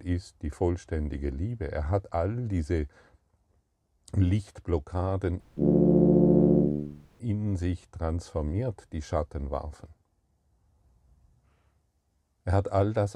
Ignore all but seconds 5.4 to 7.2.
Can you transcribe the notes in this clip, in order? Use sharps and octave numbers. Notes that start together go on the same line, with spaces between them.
D2 F3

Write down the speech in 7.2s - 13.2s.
in sich transformiert, die Schatten warfen. Er hat all das